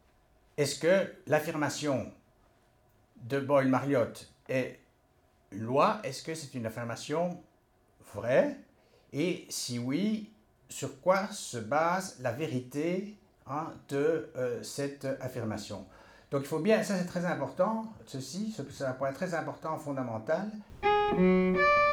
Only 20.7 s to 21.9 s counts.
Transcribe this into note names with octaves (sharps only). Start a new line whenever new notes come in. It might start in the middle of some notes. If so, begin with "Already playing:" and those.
G#4
F#3
D5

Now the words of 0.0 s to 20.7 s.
Est-ce que l'affirmation de Boyle-Marriott est une loi? Est-ce que c'est une affirmation vrai Et si oui, sur quoi se base la vérité hein, de euh, cette affirmation? Donc il faut bien, ça c'est très important, ceci, c'est un point très important, fondamental